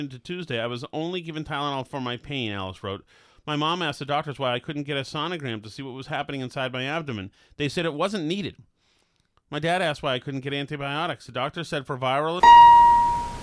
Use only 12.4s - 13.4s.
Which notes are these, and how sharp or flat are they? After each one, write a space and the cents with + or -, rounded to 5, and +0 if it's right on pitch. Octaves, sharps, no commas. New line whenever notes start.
A#5 +30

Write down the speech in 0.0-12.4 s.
into Tuesday, I was only given Tylenol for my pain, Alice wrote. My mom asked the doctors why I couldn't get a sonogram to see what was happening inside my abdomen. They said it wasn't needed. My dad asked why I couldn't get antibiotics. The doctor said for viral